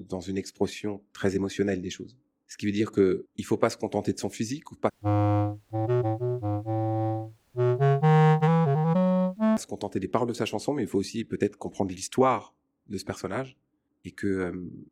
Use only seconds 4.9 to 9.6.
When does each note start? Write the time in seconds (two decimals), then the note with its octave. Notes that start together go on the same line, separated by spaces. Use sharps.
5.04 G#2
5.73 A2
5.88 B2
6.03 A2
6.19 B2
6.41 G#2
6.64 A2
7.57 B2
7.79 C#3
8.02 D#3
8.42 D#3
8.48 E3
8.66 C#3
8.75 D#3
8.85 E3
8.95 F#3
9.39 A3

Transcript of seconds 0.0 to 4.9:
dans une expression très émotionnelle des choses. Ce qui veut dire que il faut pas se contenter de son physique ou pas